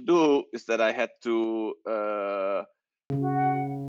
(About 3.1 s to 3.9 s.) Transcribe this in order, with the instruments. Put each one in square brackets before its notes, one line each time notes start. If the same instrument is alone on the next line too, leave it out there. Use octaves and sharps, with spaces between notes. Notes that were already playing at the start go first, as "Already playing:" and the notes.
Already playing: [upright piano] C#3
[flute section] F#4
F#5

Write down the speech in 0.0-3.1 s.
do is that I had to uh,